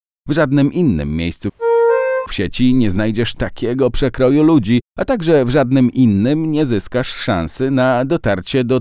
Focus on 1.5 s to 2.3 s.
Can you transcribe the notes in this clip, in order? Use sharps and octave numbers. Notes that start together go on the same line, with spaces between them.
A#4
C5